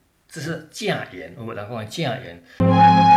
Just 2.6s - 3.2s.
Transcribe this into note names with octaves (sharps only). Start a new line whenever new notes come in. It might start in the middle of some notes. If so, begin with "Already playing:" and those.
Already playing: G#2 F3 C4
G#5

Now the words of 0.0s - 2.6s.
只是嫁缘，我们讲嫁缘，